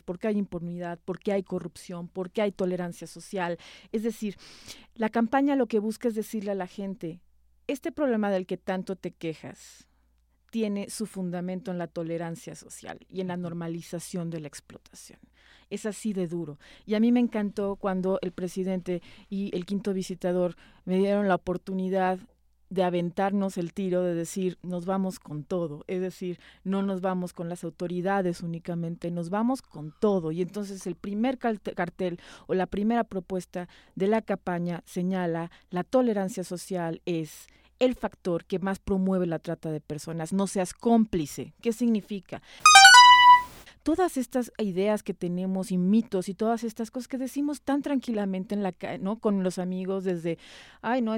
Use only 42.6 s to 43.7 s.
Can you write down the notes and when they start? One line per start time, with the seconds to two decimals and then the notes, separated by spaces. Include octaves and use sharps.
42.66 D#6
42.75 G5
42.85 F#6
42.94 B5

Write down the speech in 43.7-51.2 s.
Todas estas ideas que tenemos y mitos y todas estas cosas que decimos tan tranquilamente en la ¿no? Con los amigos desde, ay, no, a